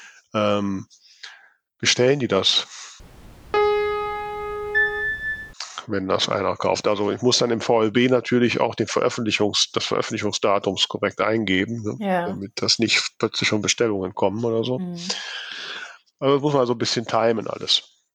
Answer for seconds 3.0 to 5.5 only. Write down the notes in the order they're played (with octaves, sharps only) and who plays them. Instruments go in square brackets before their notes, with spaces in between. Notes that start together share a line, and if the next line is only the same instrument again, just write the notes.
[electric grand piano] G#4
[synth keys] A6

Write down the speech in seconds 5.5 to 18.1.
wenn das einer kauft? Also ich muss dann im VLB natürlich auch den Veröffentlichungs, das Veröffentlichungsdatums korrekt eingeben, ne? Ja. damit das nicht plötzlich schon Bestellungen kommen oder so. Mhm. Also das muss man so ein bisschen timen alles.